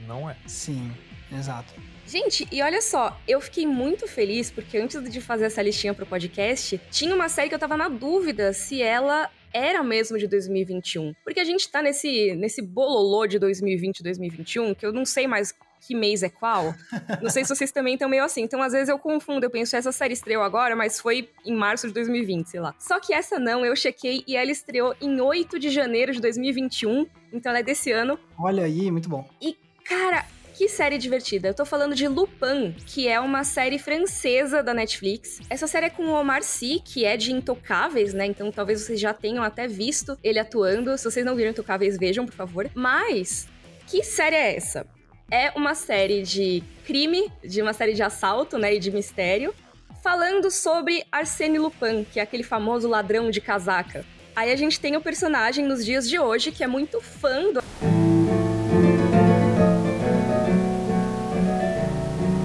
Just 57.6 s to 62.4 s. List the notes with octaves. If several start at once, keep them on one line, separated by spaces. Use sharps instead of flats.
A2 E3 G3
A2 F3 A3
A2 F3 A3
C5 D5
B4 C#5
A2 F3 A3 A#4 C5
B4 C#5
B4 C#5
A2 F3 A3 C#5 D#5
C5 D5
B2 F#3 A3 B4 C#5
B4 C#5
C#5 D#5
B2 F#3 A3 C5 D5
B2 F#3 A3
B2 F#3 A3 C5 D5
C#5 D#5
D5 E5
D2 C3 D#3 F#3
D2 C3 D#3 F#3